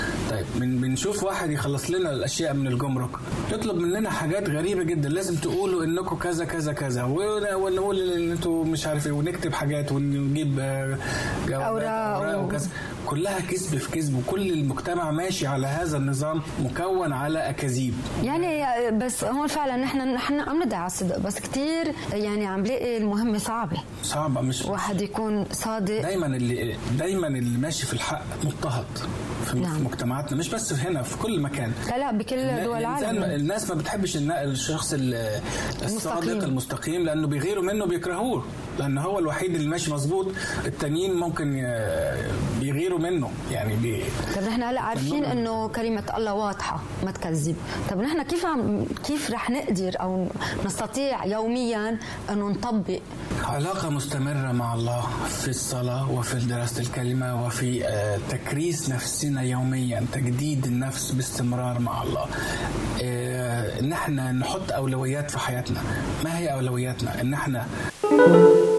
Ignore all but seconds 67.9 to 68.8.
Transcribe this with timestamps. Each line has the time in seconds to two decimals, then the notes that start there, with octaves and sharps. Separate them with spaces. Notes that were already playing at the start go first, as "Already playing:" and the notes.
68.04 G#4
68.11 D4
68.19 B4
68.26 F3
68.34 A4